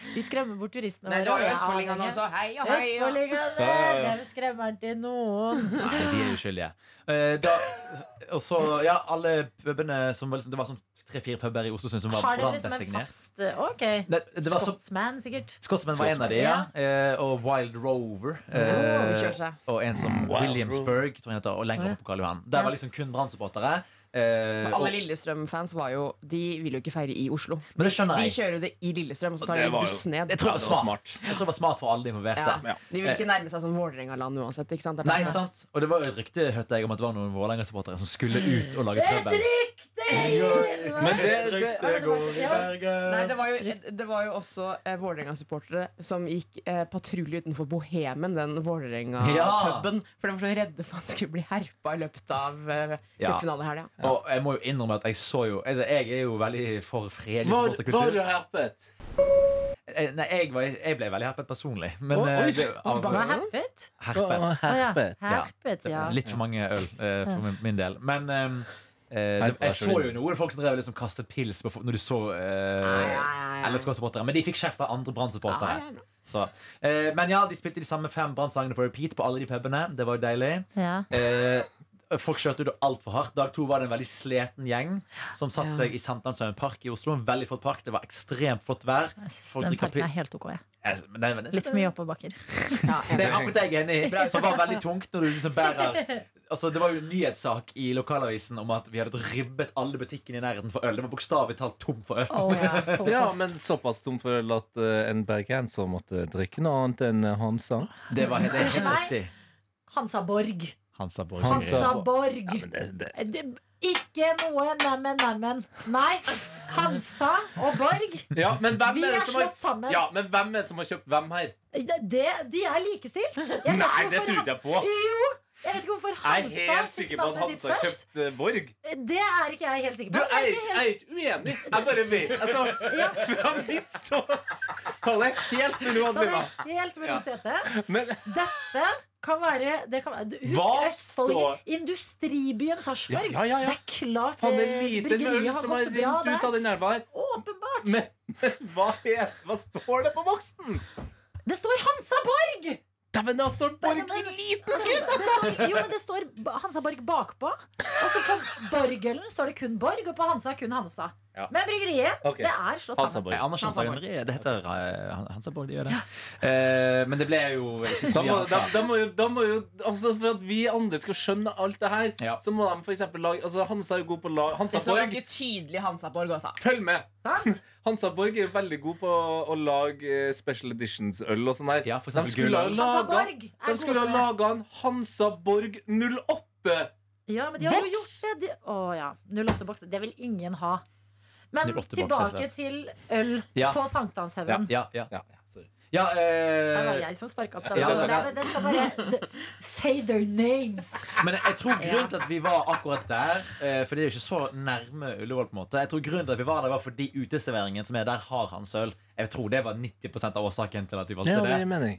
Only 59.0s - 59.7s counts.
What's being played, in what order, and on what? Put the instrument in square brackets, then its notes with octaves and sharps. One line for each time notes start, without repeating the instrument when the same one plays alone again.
[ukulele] C#5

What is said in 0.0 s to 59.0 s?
Vi skremmer bort turistene Nei, da våre. er Østfoldingene også. Hei og hei. Østfoldingene, skremmeren skremmer til noen. Nei, de er uskyldige. Eh, og så, ja, alle pubene som var liksom, Det var sånn tre-fire puber i Oslo som var Har dere liksom branndesignert. fast Ok. Det, det var Scotsman, sikkert. Scotsman var en av de, ja. Eh, og Wild Rover. eh, seg. og en som Wild Williamsburg, tror jeg heter, og lenger opp på Karl Johan. Der var liksom kun Brann-supportere. Eh, Alle Lillestrøm-fans var jo De ville jo ikke feire i Oslo. Men det skjønner De kjører jo det i Lillestrøm, og så tar de buss ned. Jeg tror Ja, det var smart. Jeg tror det var smart for alle de involverte. Ja. Ja. De vil ikke nærme seg sånn Vålerenga-land uansett. Ikke sant? Nei, sant Og det var et rykte hørte jeg om at det var noen Vålerenga-supportere som skulle ut og lage trøbbel. Men det, det, det, går i Bergen. Nei, det var jo, det var jo også eh, Vålerenga-supportere som gikk eh, patrulje utenfor Bohemen, den Vålerenga-puben. For de var så redde for at han skulle bli herpa i løpet av eh, Ja. Ja. Og jeg må jo innrømme at jeg så jo altså, Jeg er jo veldig for fredelig var, var du herpet?